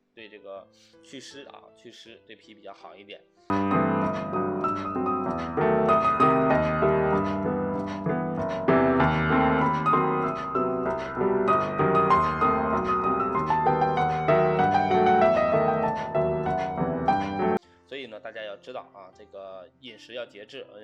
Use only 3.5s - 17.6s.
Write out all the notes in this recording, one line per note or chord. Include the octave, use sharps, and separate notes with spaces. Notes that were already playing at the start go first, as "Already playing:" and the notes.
Already playing: G2 D#6
E3 A3 C4 D#6
G1
G2 F#3 D#6
G2 E6
D#6
F#3 C4
D#6
E2
D#3 F#3 A3
C2 D#6
D#6
C3 D#3 D#6
D#2 D#5
D#3 G3 E5
G2
E3 B3
G2
E3 B3
F#1
E2 C3 E3
D#2
D#3 A3 C4
D#2 B5
D#6
D#3 F#3 C4 C6
C2 E6
C3 F#3 B3 E6
C2
B2 G3
G1 D#6
F#2 D#3 G3
D#6
D#2 C6
D#3 A3 C4 D#6
B1
D#6
B2 G3 C4 D#6
E6
D#2 C6
A5
D#3 G3 B3 G5
G5
D#2 F#5
D#3 F#3 E5
G2 F#5
G5
F#3 A3 F#5
F#5
E2 E5
D#5
D#3 A3 E5
G5
E1 A5
D#2 D#3 F#3 E5
F#1 F#5
E2 C3 E3
G2 G5
F#3 A3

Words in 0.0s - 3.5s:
对这个祛湿啊，祛湿对脾比较好一点。